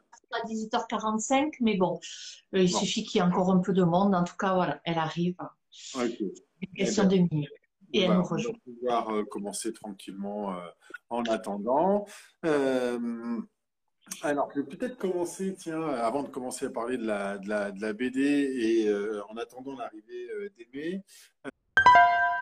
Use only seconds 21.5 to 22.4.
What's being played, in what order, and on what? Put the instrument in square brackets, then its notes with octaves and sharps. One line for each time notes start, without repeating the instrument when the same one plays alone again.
[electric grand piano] G6
B5
F5